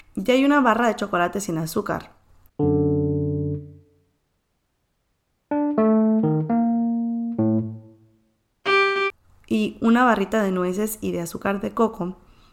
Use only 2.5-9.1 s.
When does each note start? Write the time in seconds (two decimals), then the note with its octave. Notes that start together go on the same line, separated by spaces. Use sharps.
2.59 F#2 D3
5.51 D4
5.78 A3
6.23 D#3
6.50 A#3
7.39 A2
8.65 G4